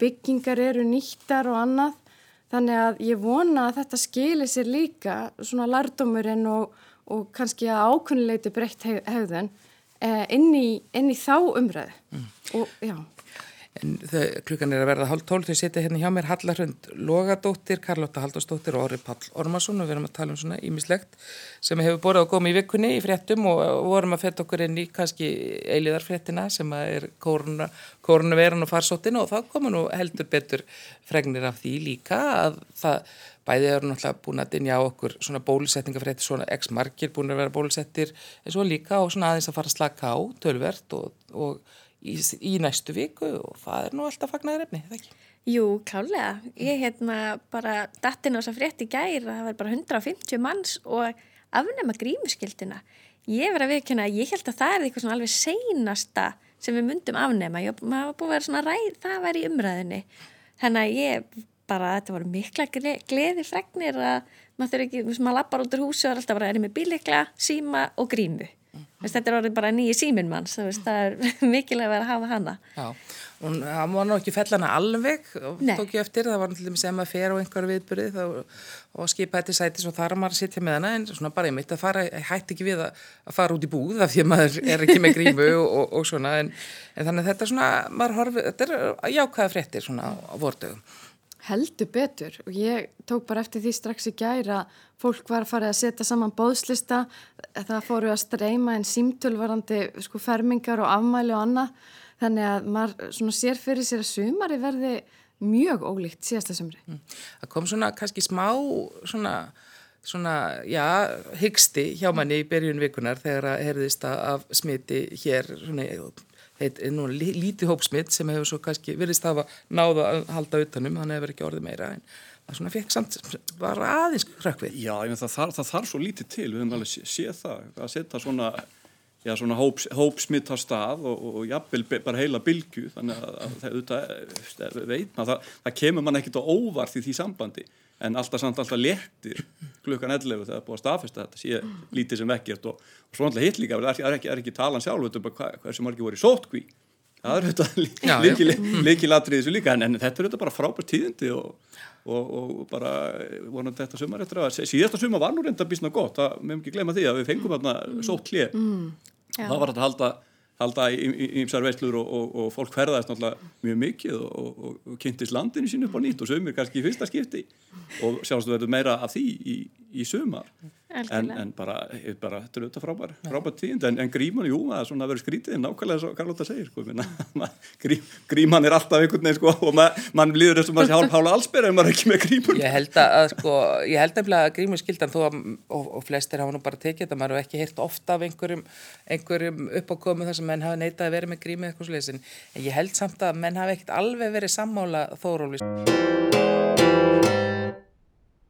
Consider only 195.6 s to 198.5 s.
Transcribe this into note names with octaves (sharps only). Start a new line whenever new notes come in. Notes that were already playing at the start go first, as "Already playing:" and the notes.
Already playing: G#2
F2 E3 G3 C5
E2 E3 G#3 C5
F2 E3 G3 C5
G#2 G3 C5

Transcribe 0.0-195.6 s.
byggingar eru nýttar og annað. Þannig að ég vona að þetta skilir sér líka svona lærdomurinn og, og kannski að ákunnuleiti breytt hegðun eh, inn, inn í þá umræðu. Mm. Og, já klukkan er að verða hálf tól þau setja hérna hjá mér Hallarhund Logadóttir, Karlotta Halldórsdóttir og Orri Pall Ormarsson. Og við erum að tala um svona ímislegt sem hefur borðið að koma í vikunni í fréttum og vorum að fetta okkur inn í kannski eiliðarfréttina sem er kórnaveran og farsóttin. Og þá koma nú heldur betur fregnir af því líka að það bæðið eru náttúrulega búin að dinja á okkur svona bólusetningafrétti, svona x-markir búin að vera bólusettir en svo líka og svona aðeins að fara að slaka á tölvert og, og í, í næstu viku og það er nú alltaf fagnar efni, það ekki? Jú, klálega. Ég hérna bara datin á þess að frétti gæri að það var bara 150 manns og afnema grímuskildina. Ég verði að viðkjöna að ég held að það er eitthvað svona alveg seinasta sem við myndum afnema. Ég, maður búin að vera svona ræð, það var í umræðinni. Þannig að ég bara, þetta voru mikla gleði fregnir að maður þurfi ekki, maður lappar út úr húsi og er alltaf bara, er ég með bílikla, síma og grímu mm. þetta er orðið bara nýji síminn manns veist, það er mikilvæg að vera að hafa hana Já, og það var nú ekki fellana alveg, Nei. tók ég eftir, það var náttúrulega sem að fer á einhverju viðbyrði þá, og skipa þetta sæti svo þar að maður að sitja með hana en svona bara ég mitt að fara, ég hætti ekki við að, að fara út í búð af því að maður er ekki með grímu og, og, og svona en, en þannig að þetta er svona, maður horfi, þetta er jákvæða fréttir svona á, vordögum. Heldur betur. Og ég tók bara eftir því strax í gæra fólk var að fara að setja saman bóðslista það fóru að streyma en símtölvarandi sko fermingar og afmæli og annað. Þannig að maður sér fyrir sér að sumari verði mjög ólíkt síðasta sumri. Það kom svona kannski smá svona, svona já, hyggsti hjá manni í byrjun vikunar þegar að herðist af smiti hér svona heit, nú, lí- lítið hópsmitt sem hefur svo kannski virðist hafa náða að halda utanum, hann hefur ekki orðið meira en það svona fekk samt bara aðeins krökkvið. Já, ég menn það, þarf- það þarf svo lítið til, við höfum alveg sé- séð það, að setja svona, já, svona hóps, hópsmitt á stað og, og, og jafnvel bara heila bylgu, þannig að, að það auðvitað, eh, veit maður, það, það kemur mann ekkit á óvart í því sambandi, en alltaf samt alltaf léttir klukkan 11 þegar það er búið að staðfesta þetta sé lítið sem ekkert og, og svo alltaf hitt líka, það er ekki, er ekki talan sjálf, hvað, hversu margir voru í sótkví, það er já. líkilatrið þessu líka, en, en þetta er þetta bara frábært tíðindi og, og, og bara vonandi þetta sumar eftir að síðasta sumar var nú reynda bísna gott, það meðum ekki gleyma því að við fengum þarna sótt klið Já. það var þetta að halda halda í ýmsar veislur og, og, og fólk ferðaðist náttúrulega mjög mikið og, og, kynntist landinu sínu upp á nýtt og sömur kannski í fyrsta skipti. Og sjálfstu verður meira af því í, í sumar en, en bara, bara, þetta er auðvitað frábær frábær tíðind, en, en gríman, jú, það er svona að vera skrítið nákvæmlega eins og Karlóta segir sko, minna, grí, gríman er alltaf einhvern veginn sko, og ma- mann líður þess að maður sé hálf hála allsbera ef maður er ekki með grímur Ég held að, að sko, ég held að grímu skildan þó að, og, og flestir hafa nú bara tekið þetta, maður hefur ekki heyrt ofta af einhverjum, einhverjum uppákomu þar sem menn hafa neitað að vera með grímu eitthvað svo en ég held samt að menn hafa ekkert alveg verið sammála Þórólfi